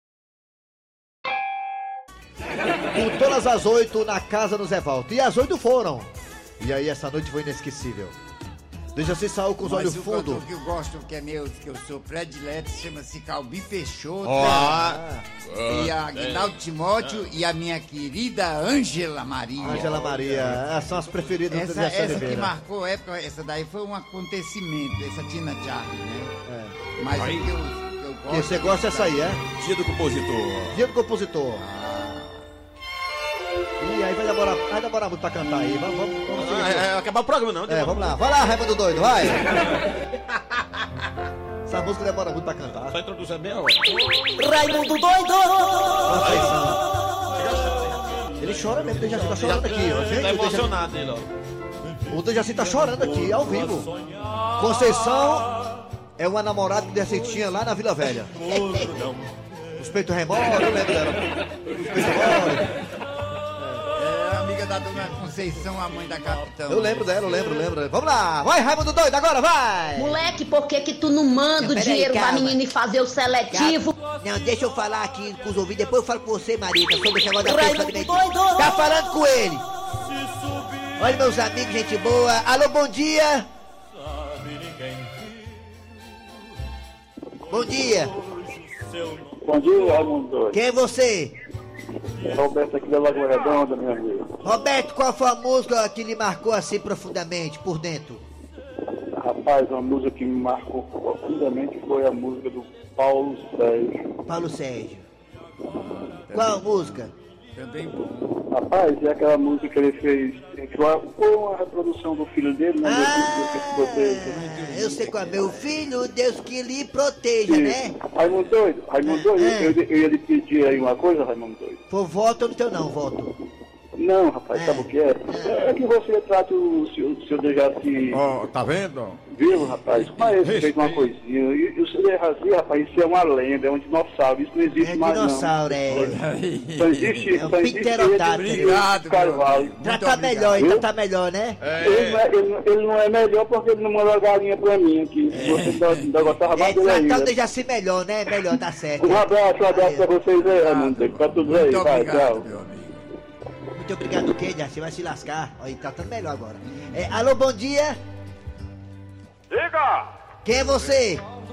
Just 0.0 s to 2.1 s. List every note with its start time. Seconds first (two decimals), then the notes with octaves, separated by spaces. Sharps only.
1.25 C5 G5 G#5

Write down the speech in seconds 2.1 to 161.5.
Com todas as oito na casa do Zé Valto. E as oito foram. E aí essa noite foi inesquecível. Dejaci saiu com os olhos Mas o fundos. cantor que eu gosto, que é meu, que eu sou predileto, chama-se Calbi Peixoto. Ó. E a Aguinaldo Timóteo e a minha querida Ângela Maria. Angela Maria, são as preferidas do Essa, Dejaci essa que marcou a época, essa daí foi um acontecimento, essa Tina Charlie, né? É. Mas Aí. o que eu, que eu gosto. Que você gosta dessa aí, é? Dia do compositor. Dia do compositor. Ih, aí vai demorar, vai demorar muito pra cantar aí. Vamos, vamos, vamos. Ah, é, é, acabar o programa não. É, vamos lá. Vai lá, Raimundo Doido, vai. Essa música demora muito pra cantar. Só introduzir bem, ó. Raimundo doido! Ele chora mesmo, o Dejaci tá chorando aqui, ó. Gente, Tá emocionado ele, ó. o Dejaci tá chorando aqui, ao vivo. Conceição é uma namorada que o Dejaci tinha lá na Vila Velha. Os peitos remora, eu lembro dela. Os peitos remora. Amiga da dona Conceição, a mãe da capitã. Eu lembro dela, eu lembro, lembro. Vamos lá, vai, Raimundo Doido, agora vai! Moleque, por que que tu não manda o dinheiro pra calma. menina e fazer o seletivo? Não, deixa eu falar aqui com os ouvidos, depois eu falo com você, Marita, sobre esse negócio da de doido! Tá falando com ele! Olha, meus amigos, gente boa. Alô, bom dia! Bom dia! Bom dia, Raimundo Doido. Quem é você? Roberto aqui da Lagoa Redonda, meu amigo. Roberto, qual foi a música que lhe marcou assim profundamente, por dentro? Rapaz, uma música que me marcou profundamente foi a música do Paulo Sérgio. Paulo Sérgio. Qual a música? Também bom. Rapaz, é aquela música que ele fez, foi uma reprodução do filho dele, né? Deus que proteja. Ah, eu sei qual é. Meu filho, Deus que lhe proteja, né? Isso. Raimundo Doido, Raimundo Doido, É. eu, eu ia lhe pedir aí uma coisa, Raimundo Doido. Por voto ou no teu não, voto? Não, rapaz, É. sabe o que é? É que você trata o seu, seu Dejaci Ó, tá vendo? vivo, rapaz. Mas ele fez uma coisinha. E, e o seu Dejaci, rapaz, isso é uma lenda, é um dinossauro. Isso não existe É mais, não. dinossauro, é. Só existe, É um só existe pterodáctilo. ele, Obrigado, Carvalho. Muito tá melhor, então Viu? tá melhor, né? Ele, não é, ele, ele não é melhor porque ele não mandou a galinha pra mim aqui. Você ainda, ainda gostava É, mais dele tratar o. Dejaci melhor, né? Melhor, tá certo. Um abraço, um abraço pra vocês aí, Raimundo. Tá tudo aí, Muito vai, tchau. Muito obrigado, o quê, Dejaci? Vai se lascar. Olha, tá tão melhor agora. É, alô, bom dia. Diga! Quem é você?